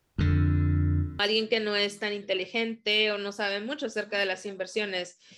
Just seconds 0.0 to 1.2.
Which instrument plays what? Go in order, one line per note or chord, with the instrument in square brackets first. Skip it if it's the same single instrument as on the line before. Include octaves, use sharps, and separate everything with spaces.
[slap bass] F2 D3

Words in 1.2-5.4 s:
alguien que no es tan inteligente o no sabe mucho acerca de las inversiones.